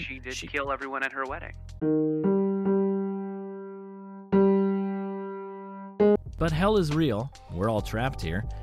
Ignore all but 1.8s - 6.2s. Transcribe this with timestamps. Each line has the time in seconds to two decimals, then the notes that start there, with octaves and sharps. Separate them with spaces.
1.81 D#3
2.24 G3
2.65 G3
4.32 G3
6.00 G#3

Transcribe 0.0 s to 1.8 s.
She, did kill everyone at her wedding.